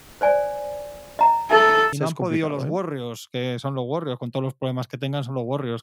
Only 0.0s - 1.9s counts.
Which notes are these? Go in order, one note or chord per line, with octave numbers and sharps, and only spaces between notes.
C5 D5 G#5
D#5 A#5
A4 E5